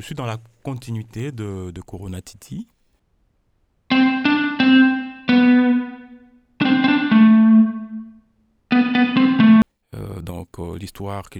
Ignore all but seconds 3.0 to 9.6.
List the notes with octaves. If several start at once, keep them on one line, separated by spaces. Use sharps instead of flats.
C4
D4
C4
B3
D4
C4
C4
D4
A3
B3
B3
C4
A3